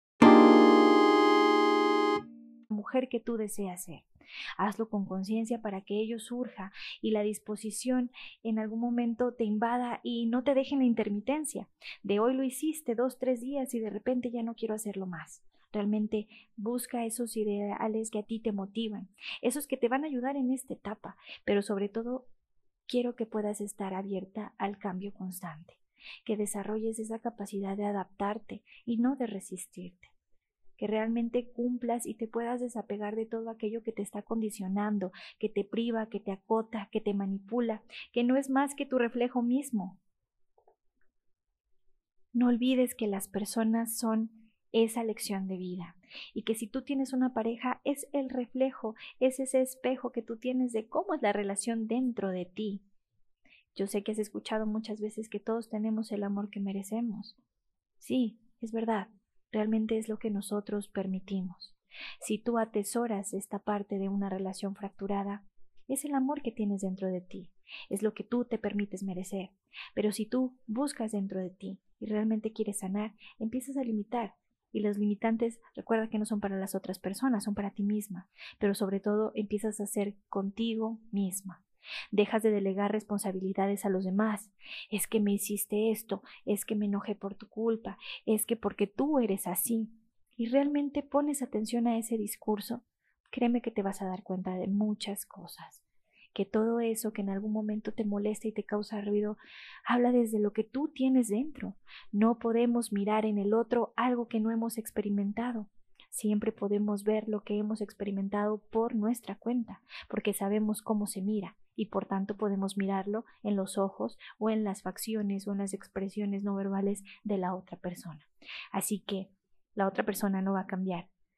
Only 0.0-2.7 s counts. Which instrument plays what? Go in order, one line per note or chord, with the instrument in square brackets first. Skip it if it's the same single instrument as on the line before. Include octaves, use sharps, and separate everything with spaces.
[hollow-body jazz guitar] A#3 D4 [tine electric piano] D#4 F4 G4 [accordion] G#4 C6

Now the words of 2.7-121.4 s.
mujer que tú deseas ser. Hazlo con conciencia para que ello surja y la disposición en algún momento te invada y no te deje en la intermitencia. De hoy lo hiciste dos, tres días y de repente ya no quiero hacerlo más. Realmente busca esos ideales que a ti te motivan, esos que te van a ayudar en esta etapa, pero sobre todo quiero que puedas estar abierta al cambio constante, que desarrolles esa capacidad de adaptarte y no de resistirte, que realmente cumplas y te puedas desapegar de todo aquello que te está condicionando, que te priva, que te acota, que te manipula, que no es más que tu reflejo mismo. No olvides que las personas son esa lección de vida y que si tú tienes una pareja es el reflejo, es ese espejo que tú tienes de cómo es la relación dentro de ti. Yo sé que has escuchado muchas veces que todos tenemos el amor que merecemos. Sí, es verdad, realmente es lo que nosotros permitimos. Si tú atesoras esta parte de una relación fracturada, es el amor que tienes dentro de ti, es lo que tú te permites merecer. Pero si tú buscas dentro de ti y realmente quieres sanar, empiezas a limitar, y los limitantes, recuerda que no son para las otras personas, son para ti misma, pero sobre todo empiezas a ser contigo misma. Dejas de delegar responsabilidades a los demás. Es que me hiciste esto, es que me enojé por tu culpa, es que porque tú eres así. Y realmente pones atención a ese discurso, créeme que te vas a dar cuenta de muchas cosas que todo eso que en algún momento te molesta y te causa ruido, habla desde lo que tú tienes dentro. No podemos mirar en el otro algo que no hemos experimentado. Siempre podemos ver lo que hemos experimentado por nuestra cuenta, porque sabemos cómo se mira y por tanto podemos mirarlo en los ojos o en las facciones o en las expresiones no verbales de la otra persona. Así que la otra persona no va a cambiar,